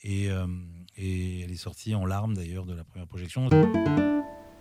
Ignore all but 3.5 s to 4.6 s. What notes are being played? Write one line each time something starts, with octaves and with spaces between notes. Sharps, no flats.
D#3
A3
E4
D3
D4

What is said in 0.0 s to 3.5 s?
Et, euh, et elle est sortie en larmes d'ailleurs de la première projection.